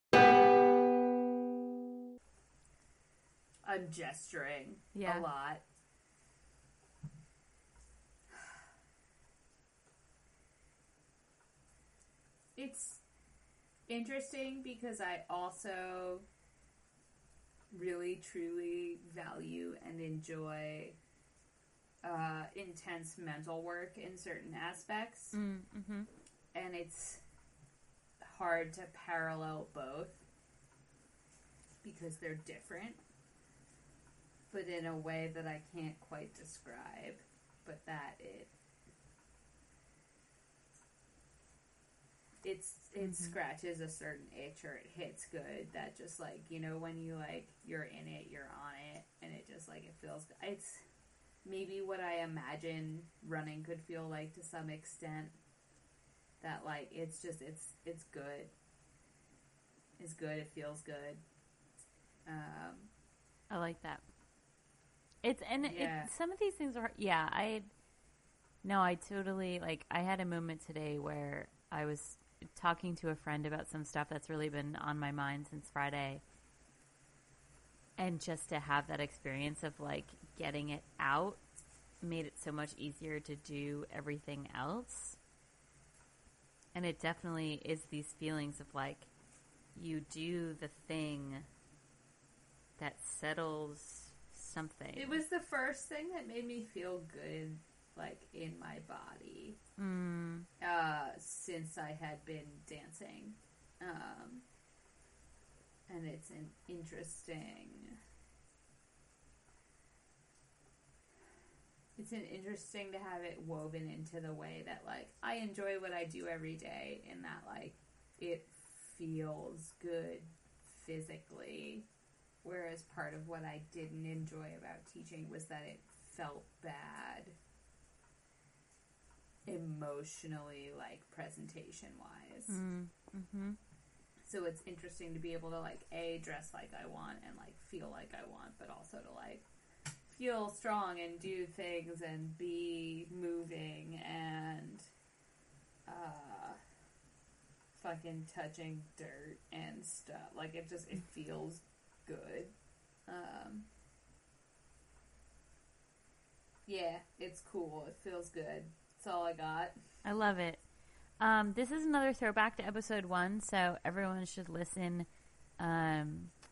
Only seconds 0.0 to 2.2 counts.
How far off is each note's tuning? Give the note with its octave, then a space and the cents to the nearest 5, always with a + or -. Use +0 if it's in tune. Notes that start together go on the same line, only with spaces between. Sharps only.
B3 +0 G4 +25